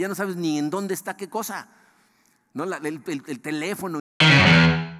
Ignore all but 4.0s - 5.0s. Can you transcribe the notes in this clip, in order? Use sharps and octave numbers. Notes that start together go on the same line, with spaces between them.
D#3
C#3
F#2
E2